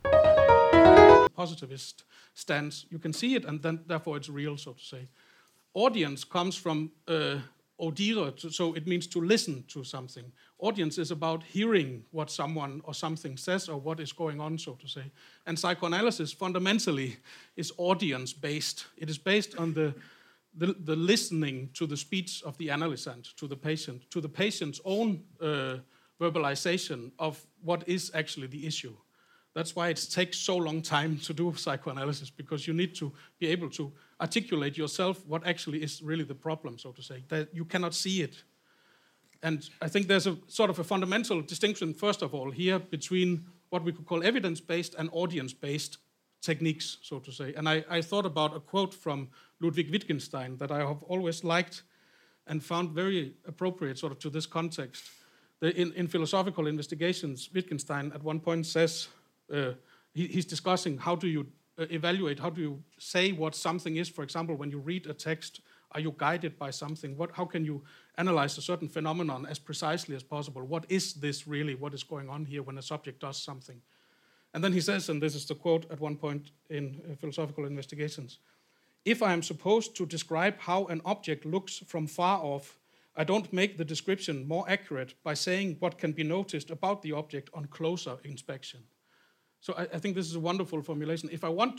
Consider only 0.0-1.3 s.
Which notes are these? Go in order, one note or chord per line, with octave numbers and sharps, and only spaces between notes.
C#5
D#5
D#5
C#5
A#4
E4
F#4
G#4
B4